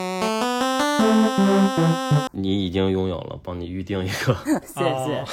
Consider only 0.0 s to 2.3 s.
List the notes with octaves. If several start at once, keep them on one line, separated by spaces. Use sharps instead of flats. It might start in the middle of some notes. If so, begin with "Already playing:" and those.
Already playing: F#3
A3
B3
C4
D4
A3 C4
G3
E3
D3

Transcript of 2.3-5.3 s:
你已经拥有了，帮你预定一个。谢谢。